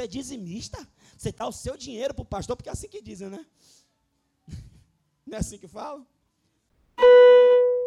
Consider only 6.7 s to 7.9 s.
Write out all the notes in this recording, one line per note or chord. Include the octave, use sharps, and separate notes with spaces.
B4